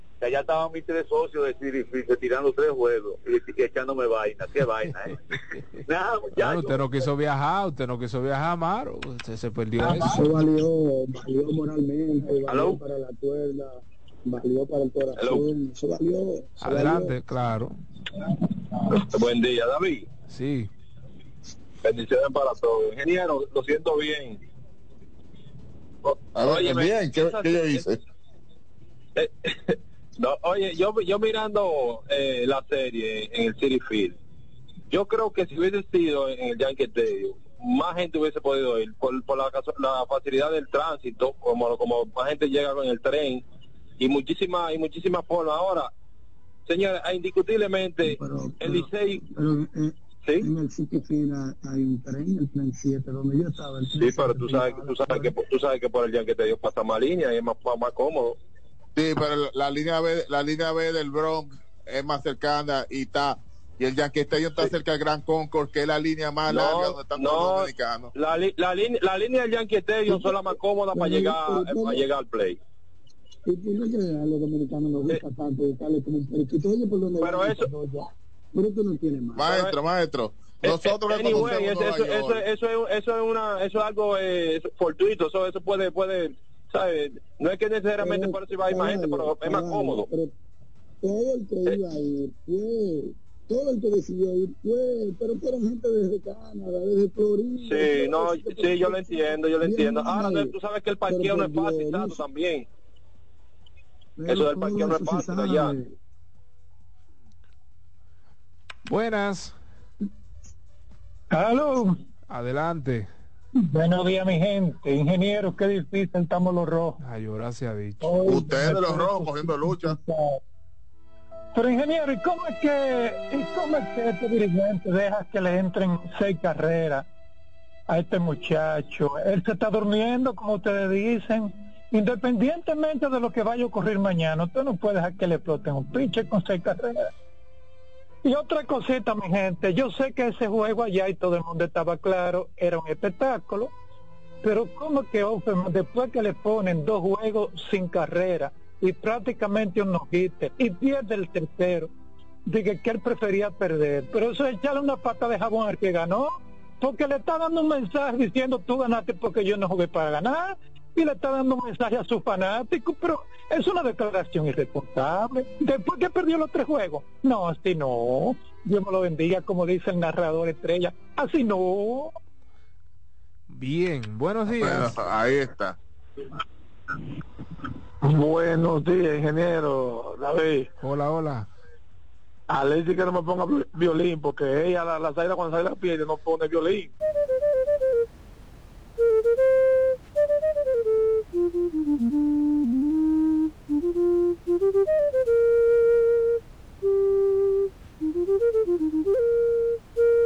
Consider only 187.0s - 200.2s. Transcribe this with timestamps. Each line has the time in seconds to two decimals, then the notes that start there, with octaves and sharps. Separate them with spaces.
187.01 D#5
187.14 D5
187.28 C5
187.41 D5
187.53 C5
187.66 D5
187.80 C5
187.93 A#4
188.98 A#4
189.10 A4
189.24 A#4
189.37 C5
190.16 D5
190.28 D5
190.42 D#5
190.55 D5
190.65 C5
190.74 A#4
190.85 A4
191.33 F4
191.53 F4
191.73 D#4
191.85 D4
191.99 A#3
192.11 D4
192.64 A#3
192.73 C4
192.82 D4
192.90 D#4
193.69 D4
193.82 F4
193.94 F4
194.47 F4
194.60 G4
194.73 G4
194.87 D#5
194.99 D5
195.13 C5
195.26 A#4
196.83 G4
198.01 D#4
198.14 F4
198.27 G4
198.40 A#4
198.53 A4
198.66 F4
198.79 D#4
198.92 D#4
199.05 G4
199.14 C5
199.19 A#4
199.97 A#4